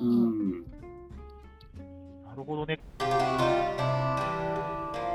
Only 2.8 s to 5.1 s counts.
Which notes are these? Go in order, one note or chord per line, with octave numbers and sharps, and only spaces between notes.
C3 F4 G4
G4
E4 F#4
E3 G3 D#4 F4
C3 D4 E4
E3 G3
D3
F3 A#3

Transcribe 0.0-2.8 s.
うん。なるほどね。